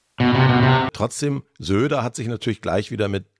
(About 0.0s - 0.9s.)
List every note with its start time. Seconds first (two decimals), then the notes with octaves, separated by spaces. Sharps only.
0.20 B2
0.35 C3
0.49 B2
0.63 C3